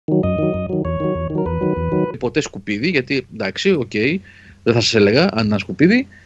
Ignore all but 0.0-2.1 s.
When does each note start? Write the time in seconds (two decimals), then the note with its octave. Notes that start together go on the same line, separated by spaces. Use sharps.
0.08 D#3 F#3
0.23 F#2 D#5
0.38 D#3 F#3
0.54 F#2
0.69 D#3 F#3
0.85 E2 C#5
1.00 D#3 F#3
1.15 E2
1.30 D#3
1.35 F#3 A#4
1.46 E2 B4
1.61 D#3 F#3
1.76 E2
1.92 D#3 F#3